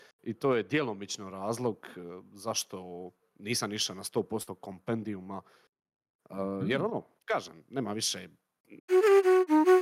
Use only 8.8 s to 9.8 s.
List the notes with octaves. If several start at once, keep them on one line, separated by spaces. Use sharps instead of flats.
F#4
A4
G4
F#4
D#4
F#4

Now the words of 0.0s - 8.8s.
i to je djelomično razlog uh, zašto nisam išao na 100% kompendijuma, uh, jer ono, kažem, nema više